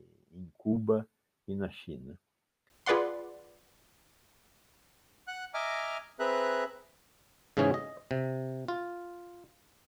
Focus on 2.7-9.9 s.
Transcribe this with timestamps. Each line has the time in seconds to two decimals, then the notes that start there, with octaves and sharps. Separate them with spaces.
2.86 F4 G#4 B4 D5 F#5 C6
5.28 F#5 F#6
5.54 D#5 E5 G#5 A#5 D6 F6
6.20 C4 G#4 B4 E5 A#5 F#6
7.57 G#2 C#3 E3 C#4 G#4
7.74 D#5
8.11 C3
8.68 F4